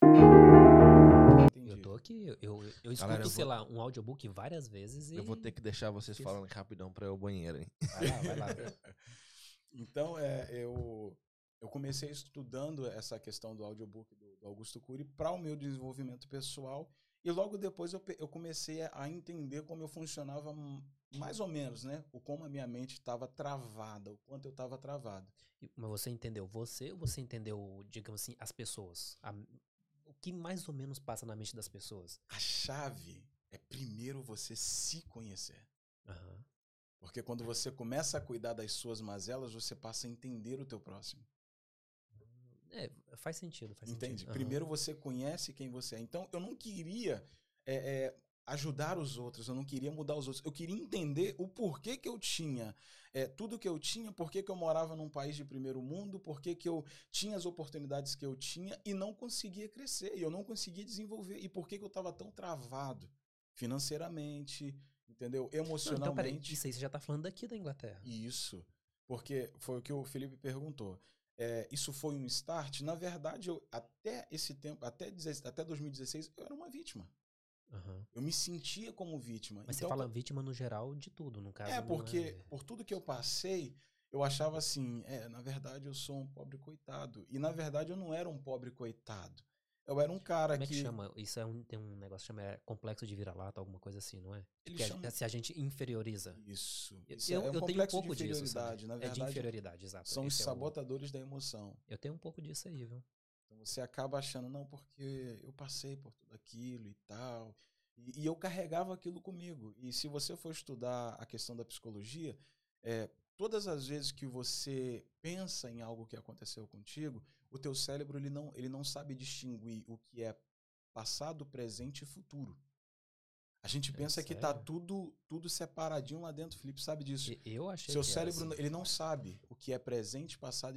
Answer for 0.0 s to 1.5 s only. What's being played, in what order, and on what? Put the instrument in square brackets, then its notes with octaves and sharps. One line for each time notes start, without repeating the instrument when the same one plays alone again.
[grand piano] D#3 F4
D#2 G#4
D#3 G4
F#4
D#2 F4
D#3 E4
D#2
D#3
D#2
C#3